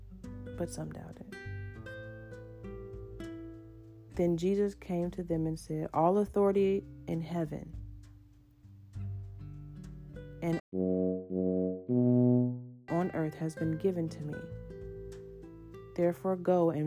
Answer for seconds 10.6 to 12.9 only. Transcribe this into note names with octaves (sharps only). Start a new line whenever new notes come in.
F#2
F#2
B2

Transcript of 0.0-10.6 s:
But some doubted. Then Jesus came to them and said, All authority in heaven and